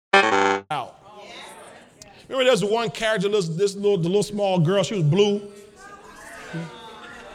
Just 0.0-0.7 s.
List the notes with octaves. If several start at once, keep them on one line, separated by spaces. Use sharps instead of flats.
G3
A2
G2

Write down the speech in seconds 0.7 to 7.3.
Out. Remember, there's the one character, this, this little, the little small girl. She was blue.